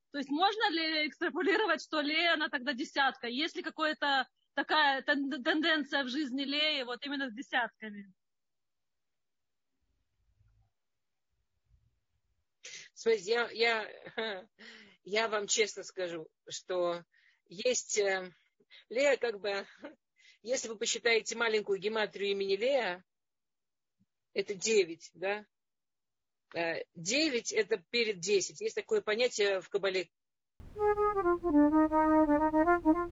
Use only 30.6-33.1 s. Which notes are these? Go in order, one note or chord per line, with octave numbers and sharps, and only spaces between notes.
G#4
G#4
G4
F4
F4
D4
D#4
D#4
D4
D#4
D#4
F4
D#4
F4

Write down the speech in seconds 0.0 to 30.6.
То есть можно ли экстраполировать, что Лея, она тогда десятка? Есть ли какое-то такая тенденция в жизни Леи, вот именно с десятками. Смотрите, я, я, я вам честно скажу, что есть... Э, Лея как бы... Если вы посчитаете маленькую гематрию имени Лея, это 9, да? Э, 9– это перед 10. Есть такое понятие в Кабале–